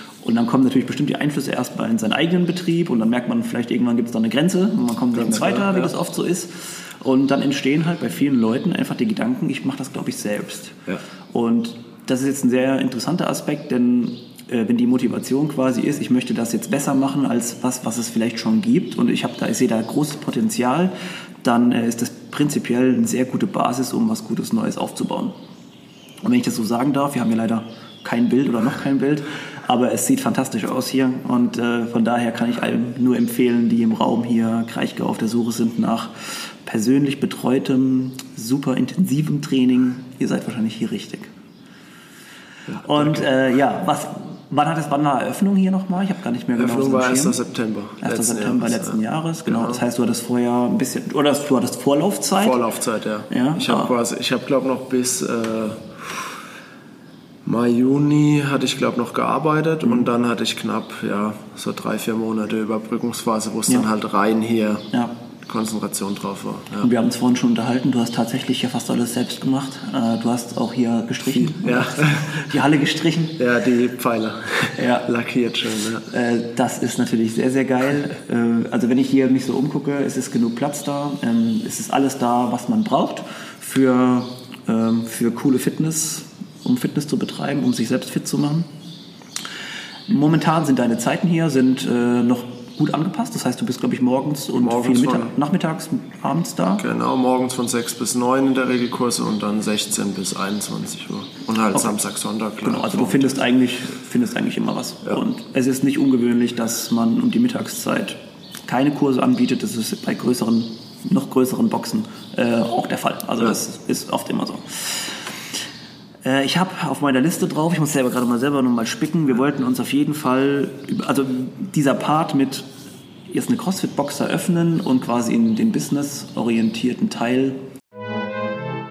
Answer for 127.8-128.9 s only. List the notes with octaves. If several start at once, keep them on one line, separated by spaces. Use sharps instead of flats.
A2 G#3 B4
A2 G#3 C5
C3 E3 G#3 A4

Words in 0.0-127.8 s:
Und dann kommen natürlich bestimmt die Einflüsse erstmal in seinen eigenen Betrieb und dann merkt man vielleicht irgendwann gibt es da eine Grenze und man kommt mehr weiter, klar, wie ja. das oft so ist. Und dann entstehen halt bei vielen Leuten einfach die Gedanken, ich mache das, glaube ich, selbst. Ja. Und das ist jetzt ein sehr interessanter Aspekt, denn äh, wenn die Motivation quasi ist, ich möchte das jetzt besser machen als was, was es vielleicht schon gibt und ich da, ich sehe da großes Potenzial, dann äh, ist das prinzipiell eine sehr gute Basis, um was Gutes Neues aufzubauen. Und wenn ich das so sagen darf, wir haben ja leider kein Bild oder noch kein Bild, aber es sieht fantastisch aus hier und äh, von daher kann ich allen nur empfehlen, die im Raum hier Kraichgau auf der Suche sind nach persönlich betreutem, super intensivem Training. Ihr seid wahrscheinlich hier richtig. Und äh, ja, was, wann hat es, wann war Eröffnung hier nochmal? Ich habe gar nicht mehr genau Eröffnung war einen 1. Schirm. September. 1. letzten September Jahres, letzten ja. Jahres, genau. Das heißt, du hattest vorher ein bisschen, oder du hattest Vorlaufzeit. Vorlaufzeit, ja. Ja, ich habe ah. quasi, ich habe glaube noch bis äh, Mai, Juni hatte ich glaube noch gearbeitet Mhm. und dann hatte ich knapp ja so drei, vier Monate Überbrückungsphase, wo es Ja. dann halt rein hier Ja. Konzentration drauf war. Ja. Und wir haben uns vorhin schon unterhalten, du hast tatsächlich ja fast alles selbst gemacht. Äh, Du hast auch hier gestrichen. Ja. Die Halle gestrichen. ja, die Pfeiler. Ja. Lackiert schön, ja. Äh, Das ist natürlich sehr, sehr geil. Äh, Also wenn ich hier mich so umgucke, es ist genug Platz da. ähm, Es ist alles da, was man braucht für, ähm, für coole Fitness, um Fitness zu betreiben, um sich selbst fit zu machen. Momentan sind deine Zeiten hier sind noch gut angepasst. Das heißt, du bist, glaube ich, morgens und Morgens viel Mittag, von- nachmittags, abends da. Genau, morgens von 6 bis 9 in der Regelkurse und dann 16 bis 21 Uhr. Und halt Samstag, Sonntag, klar. Genau, also du findest eigentlich, findest eigentlich immer was. Und es ist nicht ungewöhnlich, dass man um die Mittagszeit keine Kurse anbietet. Das ist bei größeren, noch größeren Boxen äh, auch der Fall. Also Ja. das ist oft immer so. Äh, Ich habe auf meiner Liste drauf, ich muss selber gerade mal selber nochmal spicken, wir wollten uns auf jeden Fall, also dieser Part mit jetzt eine CrossFit-Box eröffnen und quasi in den business-orientierten Teil